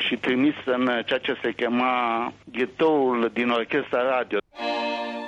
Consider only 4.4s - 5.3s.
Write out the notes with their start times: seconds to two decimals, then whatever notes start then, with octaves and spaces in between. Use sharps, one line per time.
4.56 A#3 D4 F4 G#5
4.94 A5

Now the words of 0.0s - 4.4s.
și trimis în ceea ce se chema ghetoul din orchestra radio.